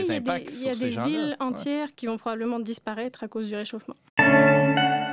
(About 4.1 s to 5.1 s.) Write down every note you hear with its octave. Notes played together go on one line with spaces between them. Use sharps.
D3 A3 C#4 A5
A5
F#5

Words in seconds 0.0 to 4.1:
il des y a des, impacts il y sur a ces des îles Ouais. entières qui vont probablement disparaître à cause du réchauffement.